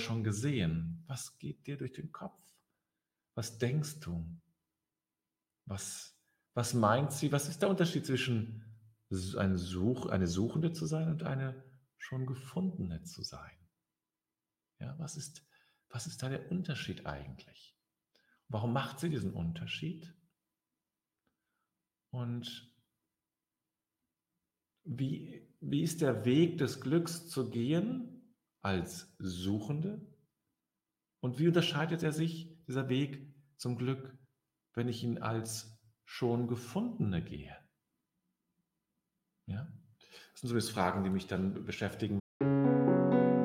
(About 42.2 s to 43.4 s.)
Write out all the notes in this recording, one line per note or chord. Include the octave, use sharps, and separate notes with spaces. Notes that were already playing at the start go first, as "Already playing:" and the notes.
C#3
B3
F#3
B3